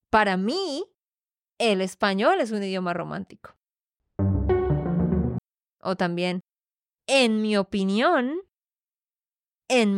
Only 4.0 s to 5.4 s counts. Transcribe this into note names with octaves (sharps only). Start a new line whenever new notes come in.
G2
C#2
F#4
D3
F3
D#2
F#3
B2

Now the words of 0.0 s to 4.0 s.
para mí, el español es un idioma romántico.